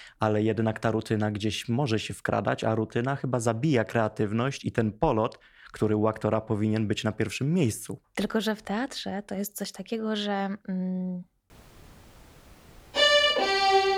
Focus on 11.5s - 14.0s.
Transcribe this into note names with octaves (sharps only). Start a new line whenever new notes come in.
D5
G4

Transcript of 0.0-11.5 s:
ale jednak ta rutyna gdzieś może się wkradać, a rutyna chyba zabija kreatywność i ten polot, który u aktora powinien być na pierwszym miejscu. Tylko, że w teatrze to jest coś takiego, że mm,